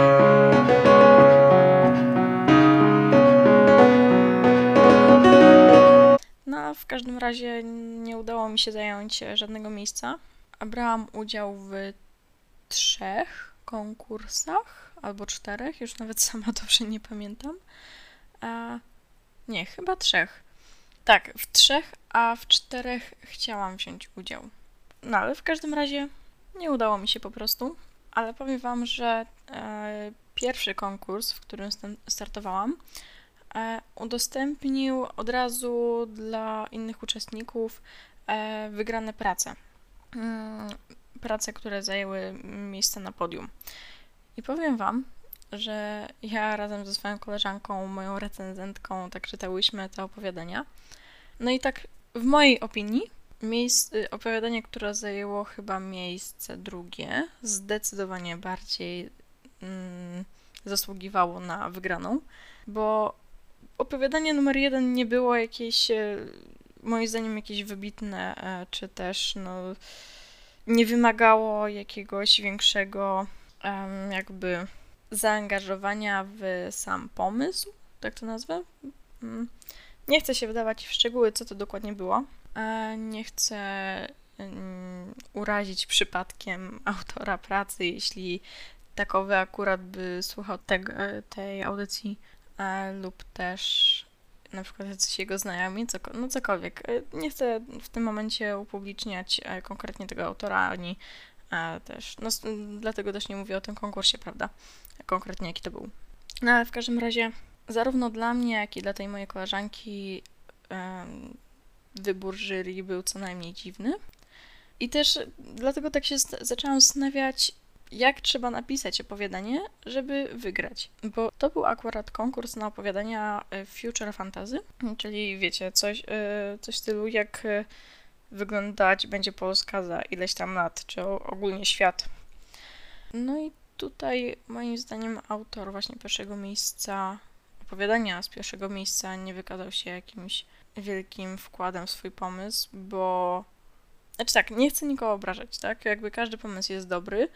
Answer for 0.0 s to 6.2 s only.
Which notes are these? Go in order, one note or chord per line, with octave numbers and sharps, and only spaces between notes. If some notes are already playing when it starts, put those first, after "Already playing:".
Already playing: C#3 C#4
G#3
B2 C#4
B3
G#3 C#4
C#4
C#3
F#3
B2
F#3
C#3 D#4
G#3
B2 C#4
G#3
C#4
B2 B3
F#3
B2 B3
G#3 C#4
B3
C#4
B2 C#4
F#4
C#4
F#3 D#4
B3
B2 C#4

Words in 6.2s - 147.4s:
No w każdym razie nie udało mi się zająć żadnego miejsca. Brałam udział w trzech konkursach albo czterech, już nawet sama dobrze nie pamiętam. A, nie, chyba trzech. Tak, w trzech, a w czterech chciałam wziąć udział. No ale w każdym razie nie udało mi się po prostu. Ale powiem Wam, że e, pierwszy konkurs, w którym startowałam, e, udostępnił od razu dla innych uczestników e, wygrane prace. Prace, które zajęły miejsce na podium. I powiem Wam, że ja razem ze swoją koleżanką, moją recenzentką, tak czytałyśmy te opowiadania. No i tak w mojej opinii miejsce, opowiadanie, które zajęło chyba miejsce drugie, zdecydowanie bardziej mm, zasługiwało na wygraną, bo opowiadanie numer jeden nie było jakieś, e, moim zdaniem, jakieś wybitne, e, czy też no, nie wymagało jakiegoś większego jakby zaangażowania w sam pomysł, tak to nazwę. Mm. Nie chcę się wydawać w szczegóły, co to dokładnie było. Nie chcę urazić przypadkiem autora pracy, jeśli takowy akurat by słuchał tego, tej audycji, lub też na przykład jacyś jego znajomi, co, no cokolwiek. E, nie chcę w tym momencie upubliczniać e, konkretnie tego autora, ani też, no dlatego też nie mówię o tym konkursie, prawda, konkretnie jaki to był. No ale w każdym razie, zarówno dla mnie, jak i dla tej mojej koleżanki wybór jury był co najmniej dziwny. I też dlatego tak się zaczęłam zastanawiać, jak trzeba napisać opowiadanie, żeby wygrać. Bo to był akurat konkurs na opowiadania e, Future Fantasy, czyli wiecie, coś, e, coś w stylu jak e, wyglądać będzie Polska za ileś tam lat, czy ogólnie świat. No i tutaj moim zdaniem autor właśnie pierwszego miejsca, opowiadania z pierwszego miejsca nie wykazał się jakimś wielkim wkładem w swój pomysł, bo znaczy tak, nie chcę nikogo obrażać, tak? Jakby każdy pomysł jest dobry